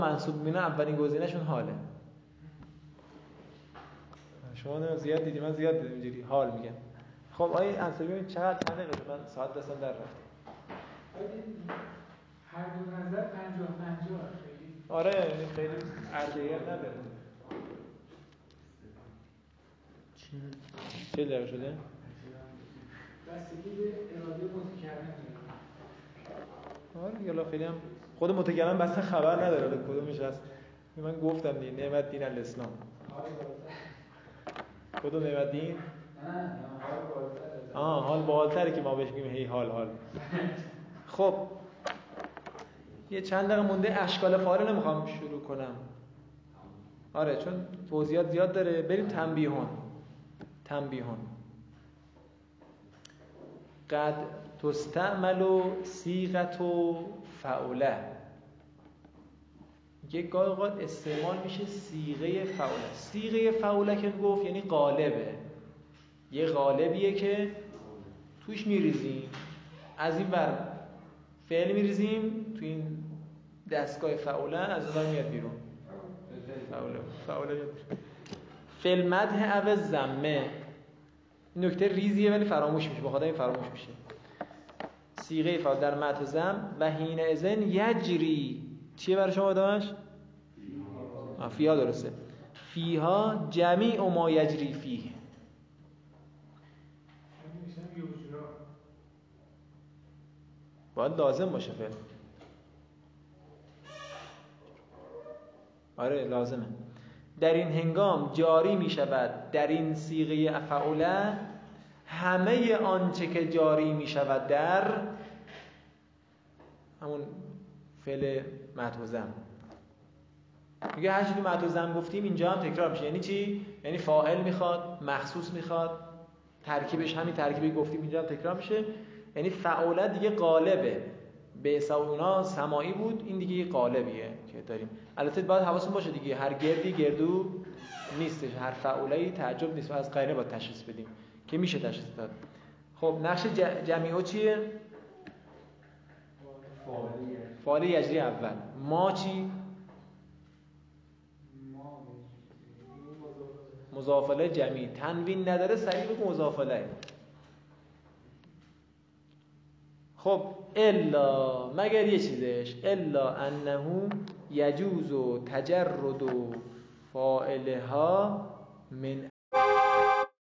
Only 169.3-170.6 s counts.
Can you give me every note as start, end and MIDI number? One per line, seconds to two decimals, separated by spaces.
169.54 170.22 68
169.54 170.22 72
169.54 170.22 79
169.54 170.22 86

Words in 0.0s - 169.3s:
منصوب مینه اولین گزینهشون حاله. شما نه زیاد دیدی؟ من زیاد دیدم اینجوری حال میگم. خب آیه انصاری ببین چقدر چند دقیقه شد؟ من ساعت دستم در رفت هر دو نظر پنجاه پنجاه. خیلی. آره یعنی خیلی ارجحیت نداره. چه دقیقه شده؟ بستگی به اراده متکلم آره یالا خیلی هم خود متکلم بس خبر نداره کدومش هست؟ من گفتم دیگه نعمت دین الاسلام. کدوم نعمت دین. آه حال بالاتره که ما بهش میگیم هی حال حال. خب یه چند دقیقه مونده اشکال فاعل نمی‌خوام شروع کنم. آره چون توضیحات زیاد داره. بریم تنبیهون تنبیهون قد تستعمل و سیغت و فعوله یک گاه اوقات استعمال میشه سیغه فعوله سیغه فعوله که گفت یعنی قالبه یه قالبیه که توش میریزیم. از این بر فعل میریزیم تو این دستگاه فعوله از اون میاد بیرون. میاد بیرون. فعل مدح او زمه این نکته ریزیه ولی فراموش میشه. با خدا این فراموش میشه. سیغه فعل در و زم و حین ازن یجری. چیه برای شما ادامش؟ فیها درسته. فیها جمیع ما یجری فیه. باید لازم باشه فعل آره لازمه. در این هنگام جاری می شود در این سیغه افعوله همه آنچه که جاری می شود در همون فعل متوزم میگه هر چی تو متوزم گفتیم اینجا هم تکرار میشه. یعنی چی؟ یعنی فاعل می‌خواد مخصوص می‌خواد ترکیبش همین ترکیبی گفتیم اینجا هم تکرار میشه. یعنی فعوله دیگه به اونا سمایی بود این دیگه یه قالبیه که داریم. البته باید حواستون باشه دیگه هر گردی گردو نیستش هر فعوله تعجب نیست و از غیره باید تشخیص بدیم که میشه تشخیص داد. خب نقش جمیعو چیه؟ فعال یجری. اول. ما چی؟ مضافله جمعی. تنوین نداره سریع بگو مضافله. خب الا مگر یه چیزش؟ الا انه یجوز و تجرد و فاعلها من